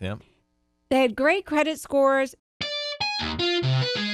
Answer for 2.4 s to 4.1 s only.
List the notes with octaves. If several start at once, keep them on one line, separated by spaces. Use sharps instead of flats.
D5
G#5
D#2
F4
C3
B4
G#3